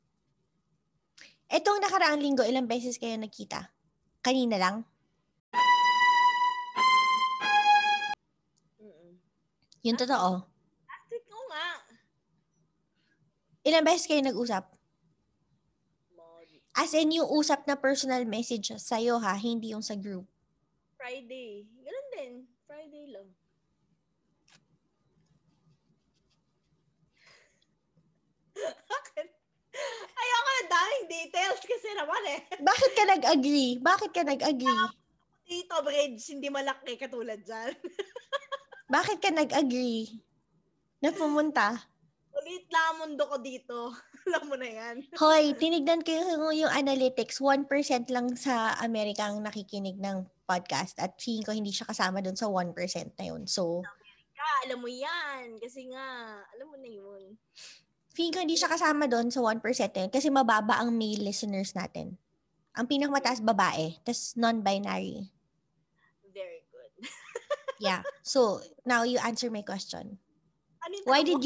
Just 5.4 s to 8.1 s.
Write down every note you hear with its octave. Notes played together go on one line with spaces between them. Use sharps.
B5
C6
G#5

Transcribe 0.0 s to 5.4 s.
etong nakaraang linggo, ilang beses kayo nagkita? Kanina lang?